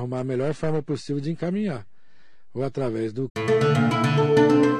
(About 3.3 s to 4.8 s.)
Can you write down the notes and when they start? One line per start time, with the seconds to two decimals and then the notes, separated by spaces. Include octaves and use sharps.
3.36 A2
3.48 A3
3.61 D3
3.75 A#2
3.91 E4
4.04 D3
4.17 A4
4.37 D4
4.50 C4
4.63 C5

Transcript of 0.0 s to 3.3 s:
arrumar a melhor forma possível de encaminhar, ou através do